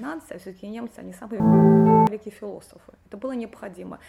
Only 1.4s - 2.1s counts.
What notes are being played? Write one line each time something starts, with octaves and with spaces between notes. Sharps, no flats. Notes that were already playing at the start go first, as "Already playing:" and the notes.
Already playing: A2 E3 A3
G4
A4